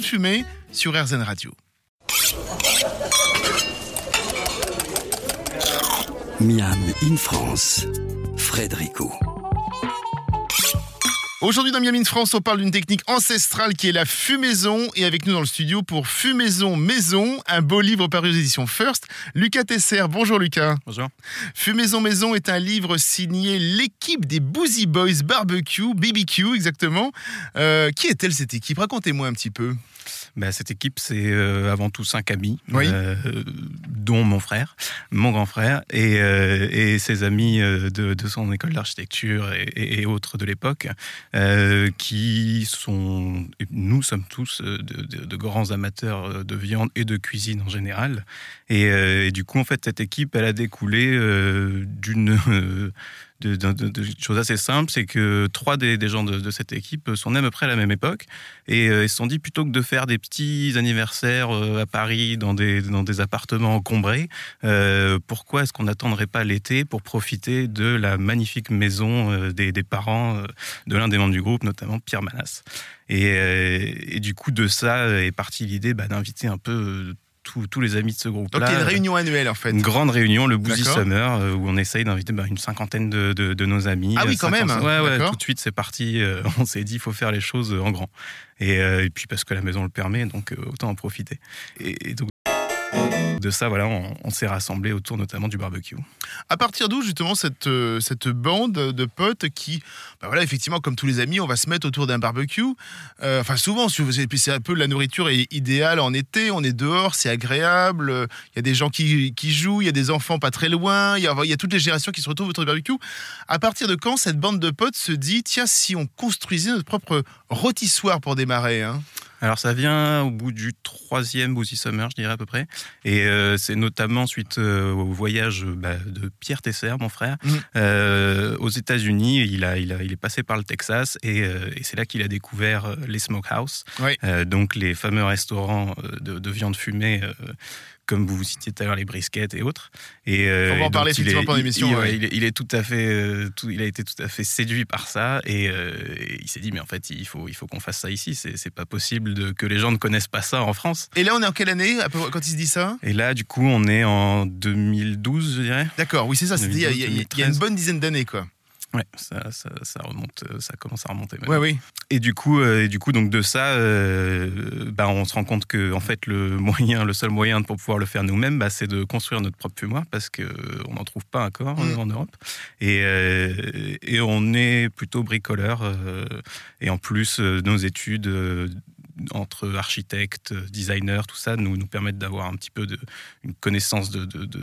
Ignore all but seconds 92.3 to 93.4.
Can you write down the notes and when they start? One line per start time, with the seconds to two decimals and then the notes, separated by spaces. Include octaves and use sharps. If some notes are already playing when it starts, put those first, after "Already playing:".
92.46 C4 D#4 F4 G#4 C#5 E5
92.69 F4 A4 D5 F5
92.92 G#2 B2 F3 F#3 A#3 C#4
93.11 E2 A3 D5 B5